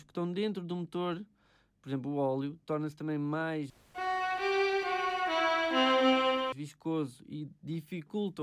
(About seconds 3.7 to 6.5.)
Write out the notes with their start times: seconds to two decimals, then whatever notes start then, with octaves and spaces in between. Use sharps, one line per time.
3.96 F#4
4.40 G4
4.85 F#4
5.29 E4
5.73 C4
6.02 C4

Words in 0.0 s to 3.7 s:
que estão dentro do motor por exemplo, o óleo torna-se também mais